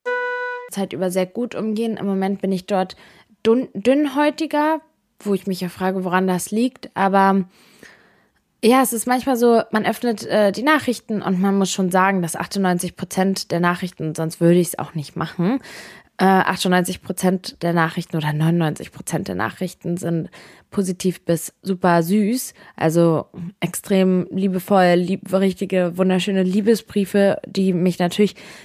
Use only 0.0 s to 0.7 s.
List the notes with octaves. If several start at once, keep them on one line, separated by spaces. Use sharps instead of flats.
B4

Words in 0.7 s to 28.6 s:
Zeit über sehr gut umgehen. Im Moment bin ich dort dünn, dünnhäutiger, wo ich mich ja frage, woran das liegt. Aber ja, es ist manchmal so, man öffnet äh, die Nachrichten und man muss schon sagen, dass 98 Prozent der Nachrichten, sonst würde ich es auch nicht machen, äh, 98 Prozent der Nachrichten oder 99 Prozent der Nachrichten sind positiv bis super süß. Also extrem liebevoll, lieb, richtige, wunderschöne Liebesbriefe, die mich natürlich